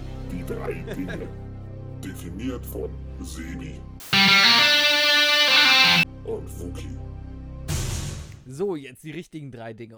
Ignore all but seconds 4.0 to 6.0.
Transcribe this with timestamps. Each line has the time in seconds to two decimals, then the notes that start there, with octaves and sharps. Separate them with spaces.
4.13 G3
4.28 G3
4.44 A#3
4.58 D4
5.48 C4
5.56 D4
5.65 C4
5.84 F3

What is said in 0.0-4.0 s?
Die drei Dinge. Definiert von Sebi